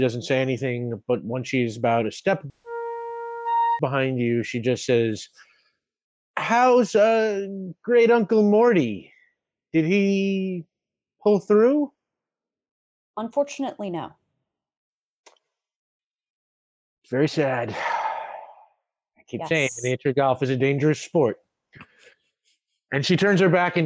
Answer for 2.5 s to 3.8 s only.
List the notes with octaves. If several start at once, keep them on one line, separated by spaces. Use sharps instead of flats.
A#4
A#5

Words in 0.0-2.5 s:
doesn't say anything. But once she's about a step